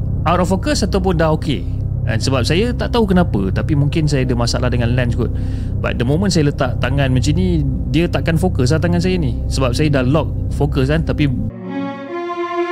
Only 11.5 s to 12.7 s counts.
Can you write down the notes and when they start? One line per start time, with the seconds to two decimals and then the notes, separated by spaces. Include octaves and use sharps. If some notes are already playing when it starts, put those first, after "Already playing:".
Already playing: A#2 F#3
11.66 C#4
12.12 F4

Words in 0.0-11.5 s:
out of focus ataupun dah okey? And sebab saya tak tahu kenapa Tapi mungkin saya ada masalah dengan lens kot But the moment saya letak tangan macam ni Dia takkan fokus lah tangan saya ni Sebab saya dah lock fokus kan Tapi